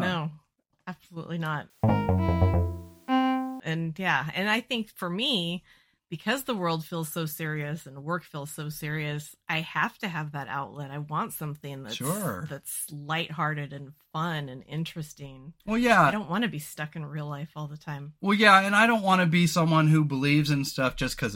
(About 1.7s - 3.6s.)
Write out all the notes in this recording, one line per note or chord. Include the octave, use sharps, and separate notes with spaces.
A2
G#1 G#2 A#4
F#2
E4
F2
F#2
F2
C4